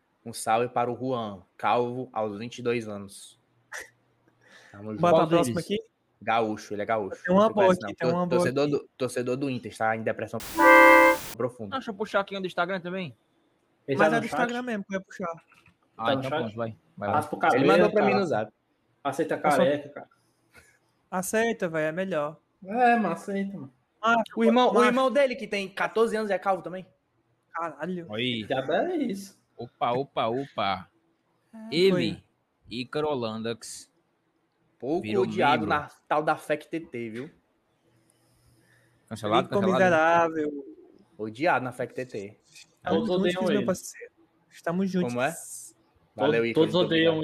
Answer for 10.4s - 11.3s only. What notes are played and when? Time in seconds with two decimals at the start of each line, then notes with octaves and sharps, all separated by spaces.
10.56 E4
10.59 D4
10.61 G4
10.64 C5